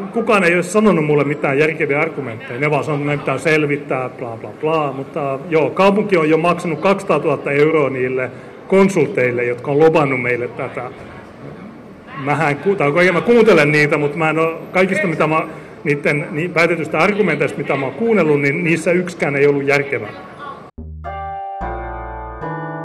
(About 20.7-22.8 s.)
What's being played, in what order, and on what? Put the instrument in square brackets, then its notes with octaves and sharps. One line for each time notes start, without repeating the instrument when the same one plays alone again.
[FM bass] D#2
[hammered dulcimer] G4 D5 F5
[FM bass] A#1 [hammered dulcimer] A2 F3 F#5
[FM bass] D#3 [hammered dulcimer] E3 D4